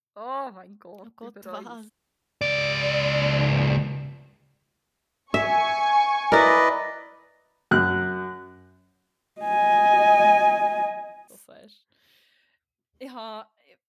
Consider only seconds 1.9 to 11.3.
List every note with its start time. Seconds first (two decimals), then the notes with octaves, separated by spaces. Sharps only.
2.42 C#2 D5
5.34 E5 G#5 C#6
6.32 E4 A#4 B4 D5 D#5
7.71 F#2 F#6
9.41 D#5 G#5